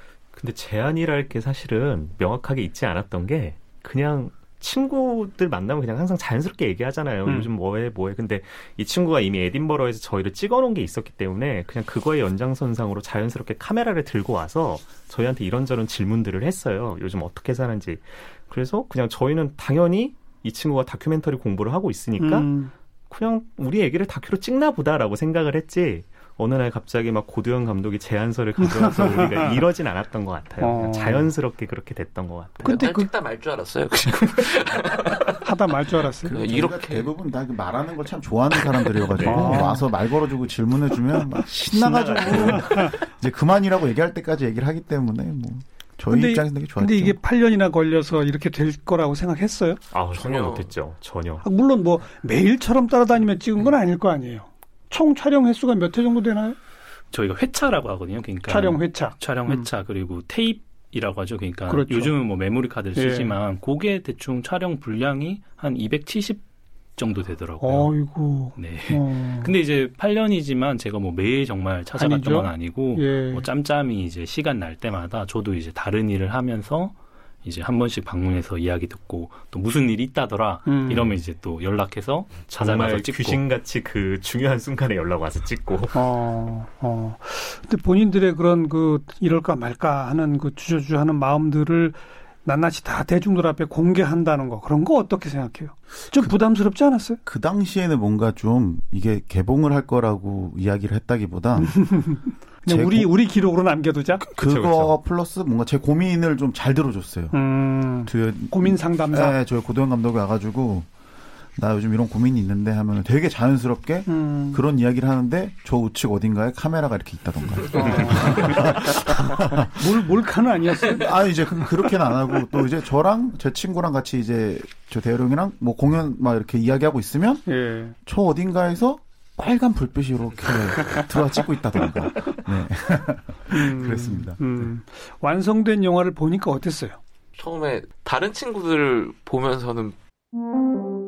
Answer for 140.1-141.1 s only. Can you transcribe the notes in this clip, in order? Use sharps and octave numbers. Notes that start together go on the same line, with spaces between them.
A#3
C4
G3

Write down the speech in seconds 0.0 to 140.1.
근데 제안이랄 게 사실은 명확하게 있지 않았던 게 그냥 친구들 만나면 그냥 항상 자연스럽게 얘기하잖아요. 음. 요즘 뭐해 뭐해. 근데 이 친구가 이미 에딘버러에서 저희를 찍어놓은 게 있었기 때문에 그냥 그거의 연장선상으로 자연스럽게 카메라를 들고 와서 저희한테 이런저런 질문들을 했어요. 요즘 어떻게 사는지. 그래서 그냥 저희는 당연히 이 친구가 다큐멘터리 공부를 하고 있으니까 음. 그냥 우리 얘기를 다큐로 찍나 보다라고 생각을 했지. 어느 날 갑자기 막 고두현 감독이 제안서를 가져와서 우리가 이러진 않았던 것 같아요. 어. 자연스럽게 그렇게 됐던 것 같아요. 근데 그... 찍다 말 줄 알았어요. 하다 말 줄 알았어요. 그, 이렇게 대부분 다그 말하는 걸 참 좋아하는 사람들이어가지고 아. 와서 말 걸어주고 질문해주면 막 신나가지고 이제 그만이라고 얘기할 때까지 얘기를 하기 때문에 뭐. 저희 근데, 입장에서 되게 좋았죠. 근데 이게 8년이나 걸려서 이렇게 될 거라고 생각했어요? 아, 전혀 못했죠. 전혀. 아, 물론 뭐 매일처럼 따라다니며 찍은 건 아닐 거 아니에요. 총 촬영 횟수가 몇 회 정도 되나요? 저희가 회차라고 하거든요. 그러니까 촬영 회차, 촬영 회차 음. 그리고 테이프 이라고 하죠. 그러니까 그렇죠. 요즘은 뭐 메모리 카드를 예. 쓰지만 그게 대충 촬영 분량이 한 270 정도 되더라고요. 아이고. 네. 어. 근데 이제 8년이지만 제가 뭐 매일 정말 찾아갔던 아니죠? 건 아니고 예. 뭐 짬짬이 이제 시간 날 때마다 저도 이제 다른 일을 하면서 이제 한 번씩 방문해서 이야기 듣고 또 무슨 일이 있다더라 음. 이러면 이제 또 연락해서 찾아가서 찍고 귀신같이 그 중요한 순간에 연락 와서 찍고 어, 어. 근데 본인들의 그런 그 이럴까 말까 하는 그 주저주저하는 마음들을 낱낱이 다 대중들 앞에 공개한다는 거 그런 거 어떻게 생각해요? 좀 그, 부담스럽지 않았어요? 그 당시에는 뭔가 좀 이게 개봉을 할 거라고 이야기를 했다기보다 그냥 우리 고, 우리 기록으로 남겨두자. 그, 그거 그쵸, 플러스 뭔가 제 고민을 좀 잘 들어줬어요. 음, 고민 상담사. 네, 저희 고도현 감독이 와가지고 나 요즘 이런 고민이 있는데 하면 되게 자연스럽게 음. 그런 이야기를 하는데 저 우측 어딘가에 카메라가 이렇게 있다던가. 어. 몰, 몰카는 아니었어요? 아, 이제 그, 그렇게는 안 하고 또 이제 저랑 제 친구랑 같이 이제 저 대열형이랑 뭐 공연 막 이렇게 이야기하고 있으면 예. 저 어딘가에서 빨간 불빛이 이렇게 들어와 찍고 있다던가. 네. 음, 그랬습니다. 음. 완성된 영화를 보니까 어땠어요? 처음에 다른 친구들을 보면서는